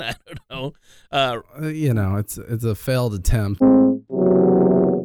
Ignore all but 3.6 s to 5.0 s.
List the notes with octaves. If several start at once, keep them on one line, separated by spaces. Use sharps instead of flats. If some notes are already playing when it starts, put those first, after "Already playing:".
Already playing: A2 G#3 C4
F#1 E2 C3 F#3